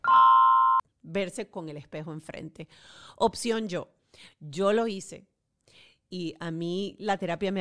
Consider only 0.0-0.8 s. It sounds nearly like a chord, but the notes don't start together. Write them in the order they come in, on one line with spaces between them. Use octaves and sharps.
F6 C6 A#5 E6